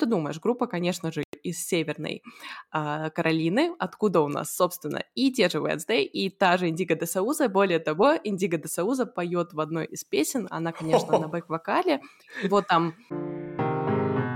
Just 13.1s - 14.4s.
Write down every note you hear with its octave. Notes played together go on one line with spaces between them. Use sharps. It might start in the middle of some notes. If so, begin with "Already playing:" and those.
Already playing: D3 F3
C3 D#3
G#2 C3
B2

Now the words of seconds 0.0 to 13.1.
ты думаешь? Группа, конечно же, из Северной э, Каролины, откуда у нас, собственно, и те же Wednesday, и та же Индиго де Сауза. Более того, Индиго де Сауза поет в одной из песен, она, конечно, на бэк-вокале, вот там